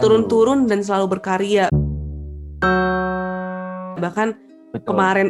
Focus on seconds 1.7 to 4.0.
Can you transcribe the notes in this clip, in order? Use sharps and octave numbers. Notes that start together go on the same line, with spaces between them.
D2
F#3 F#4 E6 G6